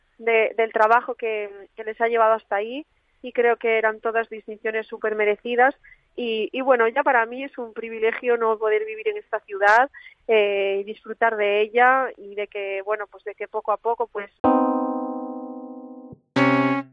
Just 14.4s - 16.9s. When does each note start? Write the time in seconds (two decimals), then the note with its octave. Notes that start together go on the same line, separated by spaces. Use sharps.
14.44 B3 C4 D#4
16.36 C3 C#4